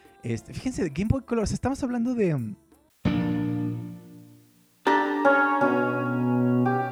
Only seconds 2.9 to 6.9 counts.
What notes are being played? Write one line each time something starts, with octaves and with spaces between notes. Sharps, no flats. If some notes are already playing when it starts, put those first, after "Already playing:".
A#2 F3 D4
D4 G4 A4 A#5
C#4 C#5
B2 C#4
G4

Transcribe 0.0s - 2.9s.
Este, fíjense, Game Boy Color, estamos hablando de,